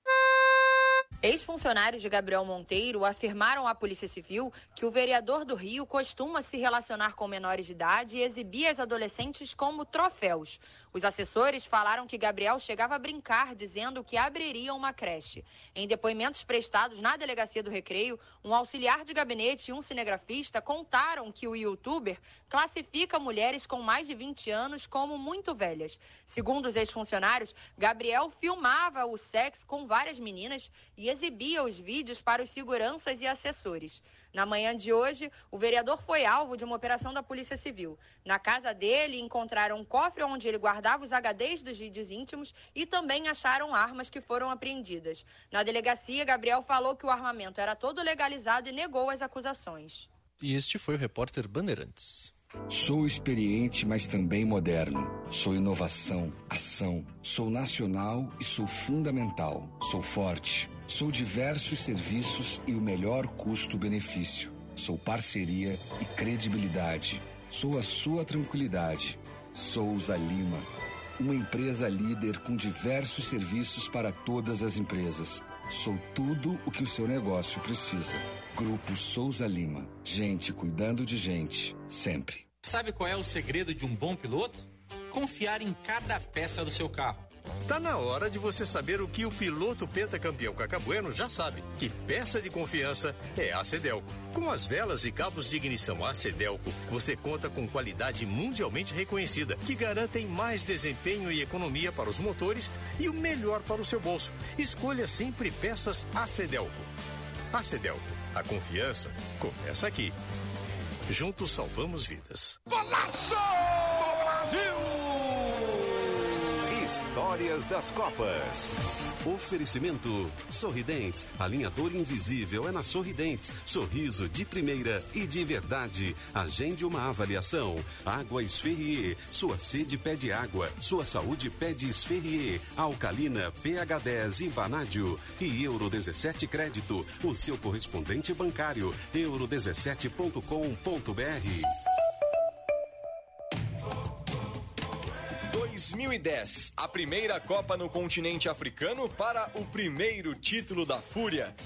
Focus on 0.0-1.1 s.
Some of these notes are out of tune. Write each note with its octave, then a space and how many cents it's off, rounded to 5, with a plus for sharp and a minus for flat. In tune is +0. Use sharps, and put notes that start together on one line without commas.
C5 +10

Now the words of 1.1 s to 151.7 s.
Ex-funcionários de Gabriel Monteiro afirmaram à Polícia Civil que o vereador do Rio costuma se relacionar com menores de idade e exibir as adolescentes como troféus. Os assessores falaram que Gabriel chegava a brincar, dizendo que abriria uma creche. Em depoimentos prestados na Delegacia do Recreio, um auxiliar de gabinete e um cinegrafista contaram que o youtuber classifica mulheres com mais de 20 anos como muito velhas. Segundo os ex-funcionários, Gabriel filmava o sexo com várias meninas e exibia os vídeos para os seguranças e assessores. Na manhã de hoje, o vereador foi alvo de uma operação da Polícia Civil. Na casa dele, encontraram um cofre onde ele guardava os HDs dos vídeos íntimos e também acharam armas que foram apreendidas. Na delegacia, Gabriel falou que o armamento era todo legalizado e negou as acusações. E este foi o repórter Bandeirantes. Sou experiente, mas também moderno. Sou inovação, ação. Sou nacional e sou fundamental. Sou forte. Sou diversos serviços e o melhor custo-benefício. Sou parceria e credibilidade. Sou a sua tranquilidade. Souza Lima. Uma empresa líder com diversos serviços para todas as empresas. Sou tudo o que o seu negócio precisa. Grupo Souza Lima. Gente cuidando de gente, sempre. Sabe qual é o segredo de um bom piloto? Confiar em cada peça do seu carro. Tá na hora de você saber o que o piloto pentacampeão Cacabueno já sabe: que peça de confiança é a Cedelco. Com as velas e cabos de ignição a Cedelco, você conta com qualidade mundialmente reconhecida, que garantem mais desempenho e economia para os motores e o melhor para o seu bolso. Escolha sempre peças a Cedelco. A Cedelco, a confiança começa aqui. Juntos salvamos vidas. Golaço Brasil! Histórias das Copas. Oferecimento Sorridentes. Alinhador invisível é na Sorridentes. Sorriso de primeira e de verdade. Agende uma avaliação. Água Esferrier. Sua sede pede água. Sua saúde pede Esferrier. Alcalina, pH 10 e Vanádio. E Euro 17 Crédito. O seu correspondente bancário. euro17.com.br. 2010, a primeira Copa no continente africano para o primeiro título da Fúria.